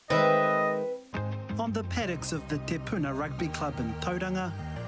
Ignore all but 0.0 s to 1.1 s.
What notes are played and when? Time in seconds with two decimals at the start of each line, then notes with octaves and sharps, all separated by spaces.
0.10 D#3 G#3 C4 B4 D#5 E5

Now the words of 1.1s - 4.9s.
On the paddocks of the Te Puna Rugby Club in Tauranga,